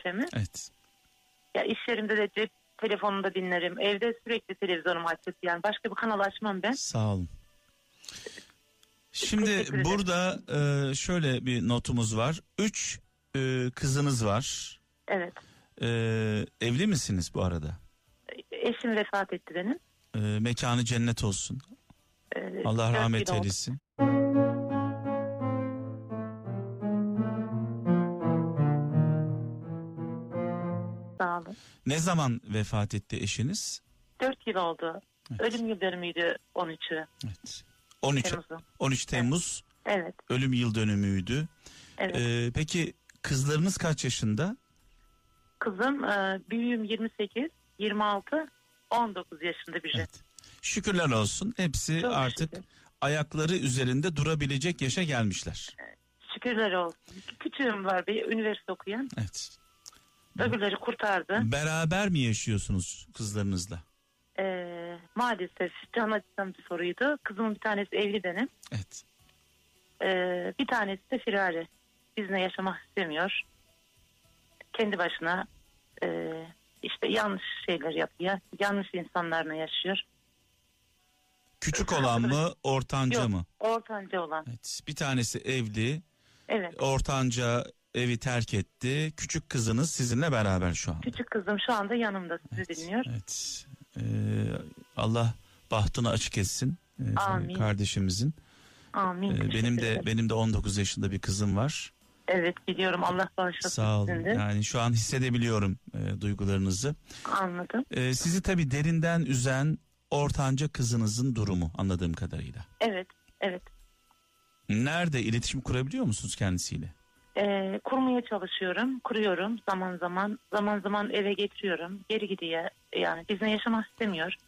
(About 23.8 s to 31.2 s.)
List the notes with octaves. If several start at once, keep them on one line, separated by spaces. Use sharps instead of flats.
A#2 C#4
A#2 C#4
A2 C#4
A2 C#4
A2 C4
A2
A2 A3
A#2 G3
A2 G#3
A#2 A3
A#2
A#2 F3
A#2 E3
A#2 D3
A#2 D#3
A#2
A2 E3
A#2 E3
A#2 F3
A2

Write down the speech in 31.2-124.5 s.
Sağ olun. Ne zaman vefat etti eşiniz? 4 yıl oldu. Evet. Ölüm yıl dönümüydü 13'ü. Evet. 13 Temmuz'u. 13 Temmuz Evet. ölüm yıl dönümüydü. Evet. E, peki kızlarınız kaç yaşında? Kızım e, büyüğüm 28, 26, 19 yaşında biri. Evet. Şükürler olsun. Hepsi Çok artık şükür. ayakları üzerinde durabilecek yaşa gelmişler. Şükürler olsun. Küçüğüm var bir üniversite okuyan. Evet. Öbürleri kurtardı. Beraber mi yaşıyorsunuz kızlarınızla? E, maalesef can acıtan bir soruydu. Kızımın bir tanesi evli benim. Evet. Ee, bir tanesi de firari. Bizimle yaşamak istemiyor. Kendi başına e, işte yanlış şeyler yapıyor. Yanlış insanlarla yaşıyor. Küçük olan mı, ortanca Yok, mı? ortanca olan. Evet. Bir tanesi evli, Evet. ortanca evi terk etti. Küçük kızınız sizinle beraber şu an. Küçük kızım şu anda yanımda sizi dinliyor. Evet. Ee, Allah bahtını açık etsin ee, Amin. kardeşimizin. Amin. Ee, benim de benim de 19 yaşında bir kızım var. Evet biliyorum Allah bağışlasın Sağ olun. sizin de. Yani şu an hissedebiliyorum e, duygularınızı. Anladım. Ee, sizi tabii derinden üzen ortanca kızınızın durumu anladığım kadarıyla. Evet. Evet. Nerede iletişim kurabiliyor musunuz kendisiyle? Ee, kurmaya çalışıyorum. Kuruyorum zaman zaman. Zaman zaman eve getiriyorum. Geri gidiyor. Yani bizimle yaşamak istemiyor.